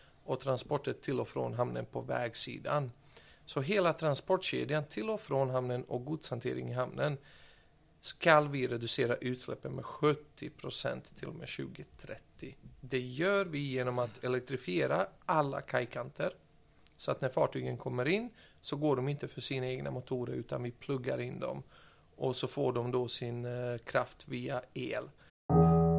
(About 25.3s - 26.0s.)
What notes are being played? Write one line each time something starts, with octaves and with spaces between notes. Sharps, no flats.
E2 G#4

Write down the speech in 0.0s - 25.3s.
och transporter till och från hamnen på vägsidan. Så hela transportkedjan till och från hamnen och godshantering i hamnen ska vi reducera utsläppen med 70 procent till och med 2030. Det gör vi genom att elektrifiera alla kajkanter. Så att när fartygen kommer in så går de inte för sina egna motorer utan vi pluggar in dem. Och så får de då sin eh, kraft via el.